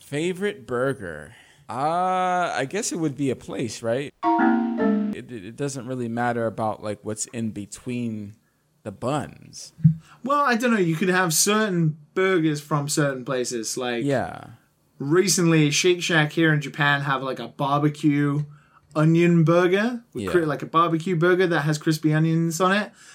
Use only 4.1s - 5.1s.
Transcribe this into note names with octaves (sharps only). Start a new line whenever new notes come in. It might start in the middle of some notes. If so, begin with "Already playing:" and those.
E4 F5 A#5 C#6
A3 A#3 C4 C#4 E4 G4
G#3 C#4 A4 D#5